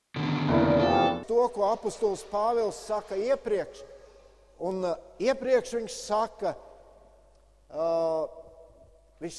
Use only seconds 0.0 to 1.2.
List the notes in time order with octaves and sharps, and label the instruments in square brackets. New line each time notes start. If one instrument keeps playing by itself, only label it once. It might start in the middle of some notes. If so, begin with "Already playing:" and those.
[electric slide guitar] B2 D3 D#3
[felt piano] F1 A#3 E4 [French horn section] D#2 D5
[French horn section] E2 F3 G4 [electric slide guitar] A4